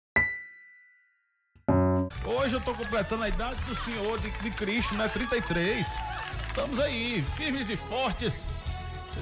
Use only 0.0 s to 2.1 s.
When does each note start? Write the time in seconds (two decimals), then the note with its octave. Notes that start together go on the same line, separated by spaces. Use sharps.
0.16 B6
1.69 F#2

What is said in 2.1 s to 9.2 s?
hoje eu tô completando a idade do Senhor de, de Cristo, né, 33. Estamos aí, firmes e fortes